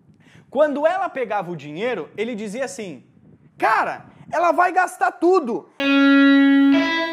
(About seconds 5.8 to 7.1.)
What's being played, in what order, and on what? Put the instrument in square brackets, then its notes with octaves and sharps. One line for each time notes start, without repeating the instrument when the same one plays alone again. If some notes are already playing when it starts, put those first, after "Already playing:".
Already playing: [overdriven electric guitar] C#4
E4